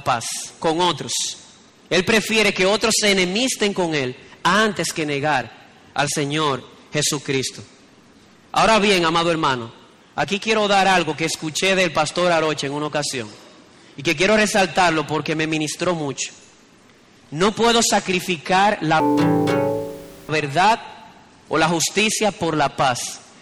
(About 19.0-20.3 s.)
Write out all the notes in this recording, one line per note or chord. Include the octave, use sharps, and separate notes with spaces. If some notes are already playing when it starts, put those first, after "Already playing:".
Already playing: C3 A3 D4
A2 E3 G3
C#3 F#3 A3 C#4